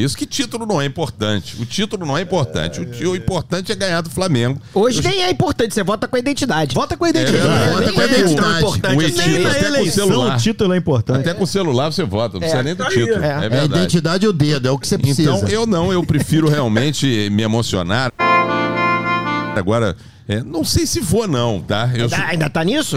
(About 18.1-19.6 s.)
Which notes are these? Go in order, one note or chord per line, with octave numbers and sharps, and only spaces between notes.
A#2 F3 A3 C4 E4 F4
D4
F4
F4
D4